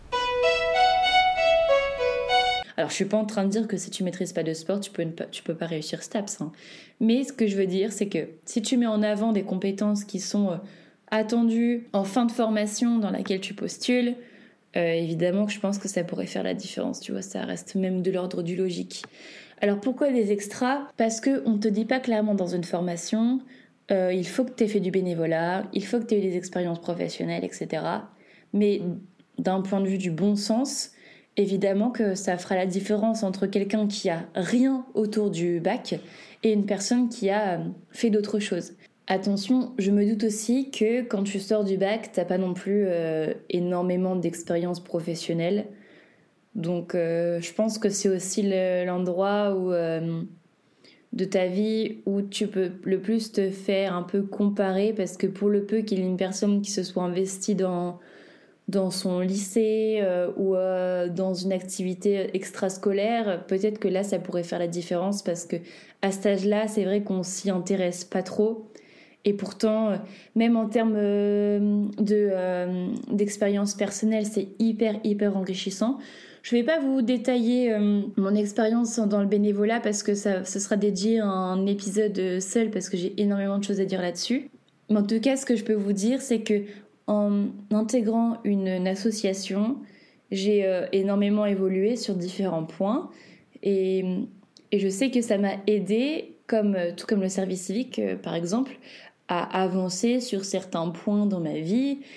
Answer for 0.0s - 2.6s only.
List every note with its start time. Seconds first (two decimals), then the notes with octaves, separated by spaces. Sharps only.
0.13 B4
0.44 E5
0.75 F#5
1.05 F#5
1.37 E5
1.68 C#5
1.99 B4
2.30 F#5